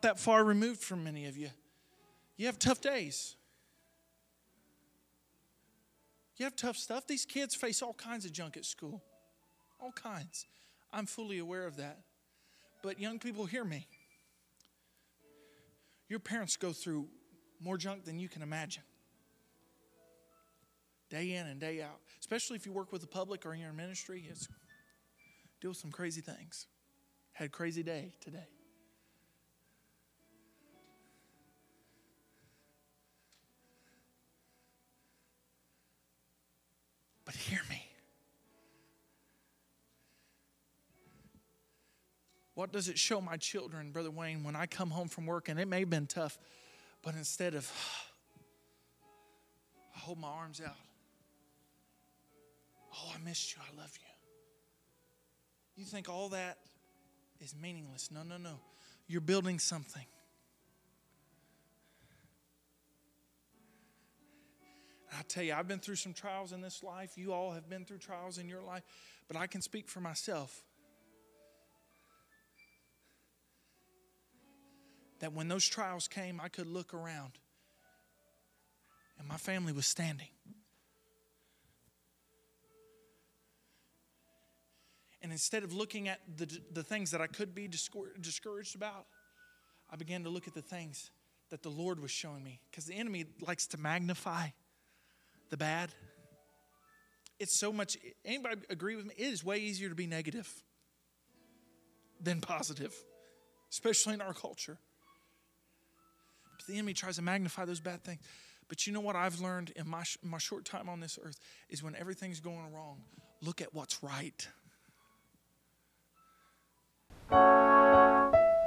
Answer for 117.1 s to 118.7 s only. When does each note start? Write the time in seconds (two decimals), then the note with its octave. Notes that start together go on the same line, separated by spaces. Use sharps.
117.32 A3 C#4 F#4 C#5 F#5
117.93 F#5
118.33 E5